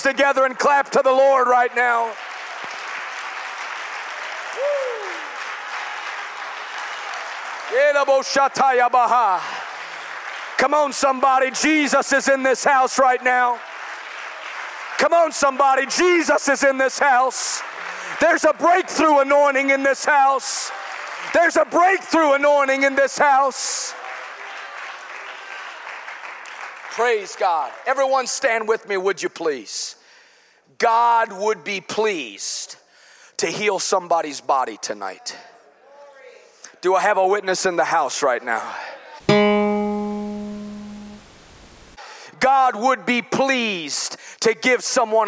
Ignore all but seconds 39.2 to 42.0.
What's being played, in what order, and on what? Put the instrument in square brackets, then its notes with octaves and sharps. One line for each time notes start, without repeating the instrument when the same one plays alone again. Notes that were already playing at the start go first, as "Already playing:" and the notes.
[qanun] G#3 B5